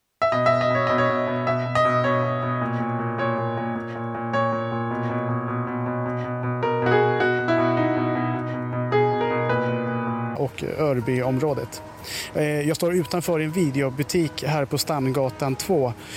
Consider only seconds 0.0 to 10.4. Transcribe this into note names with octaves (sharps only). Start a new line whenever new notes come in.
E5
B2 D#5
E5
B2
D#5
B2 C#5
B2 D#5
C#5
B2
B2
B2 E5
B2
D#5
B2
B2 C#5
B2
B2
A#2
A#2
A#2
A#2 C#5
A#2
A#2
A#2
A#2
A#2
A#2 C#5
A#2
A#2
B2
B2
B2
B2
B2
B2
B2
B2
B2
B2 A#4
B2 F#4
G#4
B2
B2 F#4
B2
E4
B2
B2 D#4
B2
B2
B2
B2
B2
B2 G#4
B2
A#4
B2
A#2 B4
A#2
A#2
A#2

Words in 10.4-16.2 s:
och Örbyområdet. Eh, jag står utanför en videobutik här på Stamgatan 2.